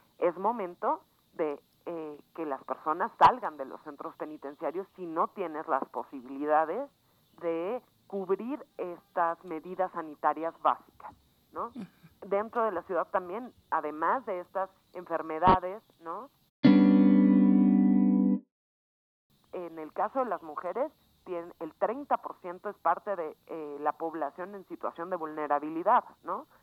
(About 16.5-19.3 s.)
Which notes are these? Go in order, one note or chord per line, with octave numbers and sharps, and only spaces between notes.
G3 B3 C#4 D4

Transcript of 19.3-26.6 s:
En el caso de las mujeres, tiene, el 30% es parte de eh, la población en situación de vulnerabilidad, ¿no?